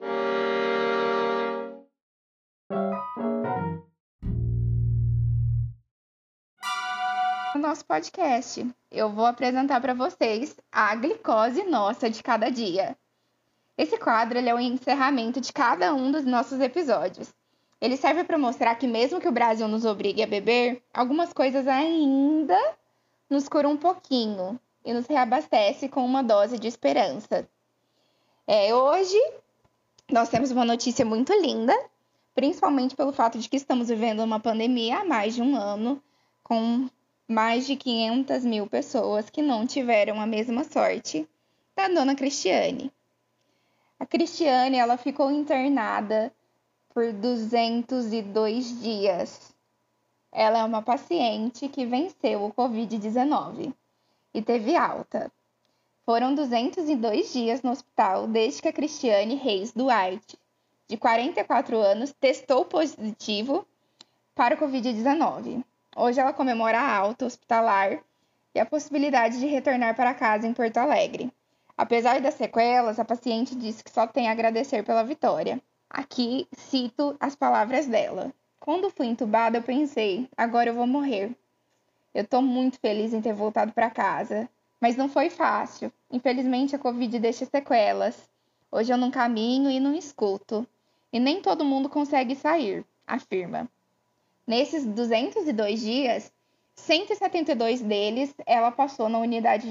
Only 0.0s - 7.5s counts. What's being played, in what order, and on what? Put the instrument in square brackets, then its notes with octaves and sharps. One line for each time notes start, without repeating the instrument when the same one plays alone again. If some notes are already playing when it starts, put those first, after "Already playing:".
[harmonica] G3 A#3 C#4
[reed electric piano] G3 C#5 E5 F5
B5 D#6
A#3 D4 G#4 C#5 E5
B2 A#4 C5 F#5 B5
F#2 E3 A#4
[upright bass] D#1 A#1
[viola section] F#5 [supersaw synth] B5 D6 F6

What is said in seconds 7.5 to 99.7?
o nosso podcast. Eu vou apresentar para vocês a glicose nossa de cada dia. Esse quadro é o encerramento de cada um dos nossos episódios. Ele serve para mostrar que, mesmo que o Brasil nos obrigue a beber, algumas coisas ainda nos curam um pouquinho e nos reabastece com uma dose de esperança. É, hoje nós temos uma notícia muito linda, principalmente pelo fato de que estamos vivendo uma pandemia há mais de um ano, com mais de 500 mil pessoas que não tiveram a mesma sorte da dona Cristiane. A Cristiane ela ficou internada por 202 dias. Ela é uma paciente que venceu o Covid-19 e teve alta. Foram 202 dias no hospital desde que a Cristiane Reis Duarte, de 44 anos, testou positivo para o Covid-19. Hoje ela comemora a alta hospitalar e a possibilidade de retornar para casa em Porto Alegre. Apesar das sequelas, a paciente disse que só tem a agradecer pela vitória. Aqui cito as palavras dela. Quando fui entubada, eu pensei, agora eu vou morrer. Eu tô muito feliz em ter voltado para casa, mas não foi fácil. Infelizmente a Covid deixa sequelas. Hoje eu não caminho e não escuto. E nem todo mundo consegue sair, afirma. Nesses 202 dias, 172 deles ela passou na unidade